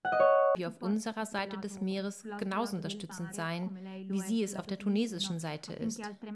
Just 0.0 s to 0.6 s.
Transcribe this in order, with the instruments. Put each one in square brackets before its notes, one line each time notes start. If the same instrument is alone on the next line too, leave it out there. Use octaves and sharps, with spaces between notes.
[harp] F#5
D#5
C#5